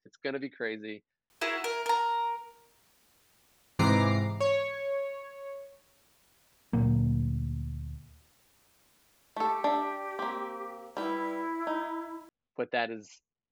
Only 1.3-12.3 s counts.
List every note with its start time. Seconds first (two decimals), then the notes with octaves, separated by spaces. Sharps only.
1.41 E4 F#4 G#4 A#4
1.64 A#4
1.86 A#4 A#5
3.79 G#2 C3 E3 A#5 D6 C7
4.40 C#5
6.73 D2 A#2 F#3 A#3
9.36 A3 G4 A4
9.64 D4 E5
10.19 A#3 C4
10.97 G3 E4 B4
11.67 D#4